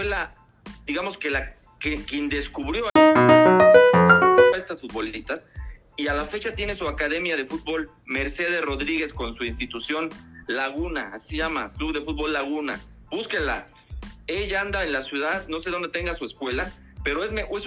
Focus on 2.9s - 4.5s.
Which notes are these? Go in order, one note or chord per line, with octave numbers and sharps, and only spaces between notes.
D#4
B2
D#4
F#3
D#5
B4
F2
F6
F#4
B4